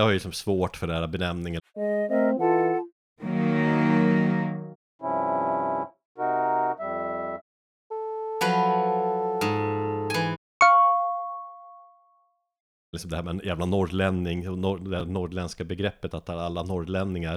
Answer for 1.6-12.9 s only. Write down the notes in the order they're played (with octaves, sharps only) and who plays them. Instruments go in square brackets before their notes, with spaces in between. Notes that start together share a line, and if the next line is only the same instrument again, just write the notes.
[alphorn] G#3 [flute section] D#5
[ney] A3 [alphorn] C4 [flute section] A#4 D#5 E5
[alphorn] E3 [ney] F4 [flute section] A4 F#5 A5
[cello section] D#3 F#3 A#3
[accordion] G2 C3 F3 C#4 E4
C3 D#4 F#4 A#4
F2 G3 E5
[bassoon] A4
[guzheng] F3 F#3 B4
G#2
E3 G#5
[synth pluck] F5 C#6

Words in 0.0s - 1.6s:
har ju liksom svårt för det här benämningen,